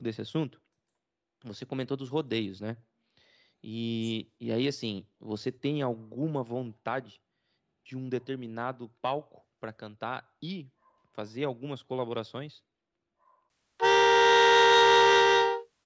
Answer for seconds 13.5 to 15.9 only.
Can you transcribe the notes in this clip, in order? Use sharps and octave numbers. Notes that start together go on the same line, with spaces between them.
G4 A#4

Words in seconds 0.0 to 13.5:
desse assunto. Você comentou dos rodeios, né? E, e aí, assim, você tem alguma vontade de um determinado palco para cantar e fazer algumas colaborações?